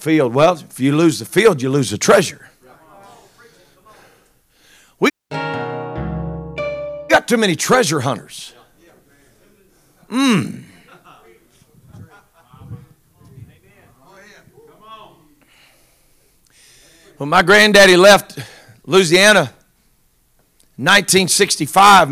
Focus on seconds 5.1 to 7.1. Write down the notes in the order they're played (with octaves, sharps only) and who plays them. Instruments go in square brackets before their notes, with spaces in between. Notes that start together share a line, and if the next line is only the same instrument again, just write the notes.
[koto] D#3 C#4 A#4
[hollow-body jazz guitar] B2
[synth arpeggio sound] C#2 E3
[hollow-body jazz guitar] D5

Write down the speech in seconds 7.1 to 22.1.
got too many treasure hunters. Mmm. When my granddaddy left Louisiana, 1965,